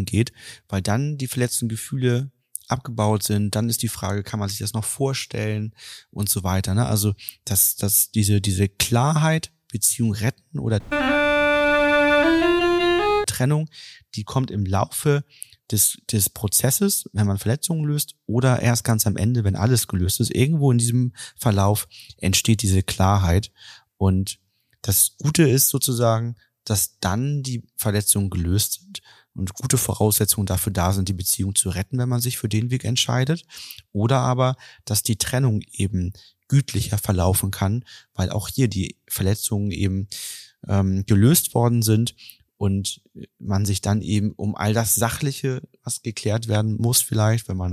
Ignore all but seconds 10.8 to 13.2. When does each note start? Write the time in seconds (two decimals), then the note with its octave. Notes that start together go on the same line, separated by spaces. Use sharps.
10.92 D4
11.00 C4
11.08 D4
12.24 E4
12.42 F4
12.61 F4
12.80 F4
12.99 G#4